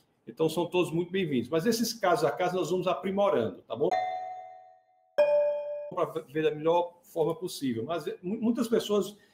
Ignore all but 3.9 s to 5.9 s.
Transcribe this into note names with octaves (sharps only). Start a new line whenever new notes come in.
E5 F#5
D5 A5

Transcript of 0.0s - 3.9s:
Então são todos muito bem-vindos. Mas esses casos a caso nós vamos aprimorando, tá bom?